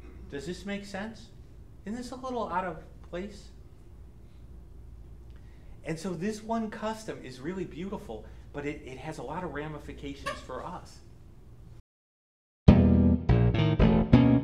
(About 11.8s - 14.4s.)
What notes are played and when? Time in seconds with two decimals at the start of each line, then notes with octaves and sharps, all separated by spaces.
12.68 E2 B2 G3 A#3
13.29 A#1 A#2
13.54 A2 D#3
13.79 E1 A1 A3
14.12 D2 B2 A#3 C#4